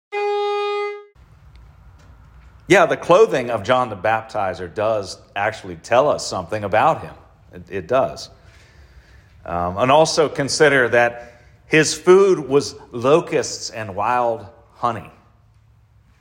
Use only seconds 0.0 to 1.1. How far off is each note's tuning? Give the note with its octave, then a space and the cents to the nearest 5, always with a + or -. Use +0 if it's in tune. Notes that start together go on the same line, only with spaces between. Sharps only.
G#4 -20